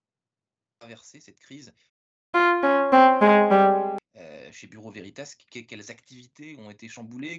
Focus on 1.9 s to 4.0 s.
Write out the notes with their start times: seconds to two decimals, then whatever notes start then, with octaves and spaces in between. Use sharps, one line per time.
2.35 F4
2.63 C#4
2.93 C4
3.22 G#3
3.51 G3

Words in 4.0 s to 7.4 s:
euh, chez Bureau Veritas? Quelles activités ont été chamboulées?